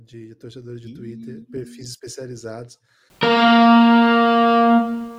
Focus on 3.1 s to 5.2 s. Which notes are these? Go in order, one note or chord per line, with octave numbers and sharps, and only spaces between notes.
A#3 A#4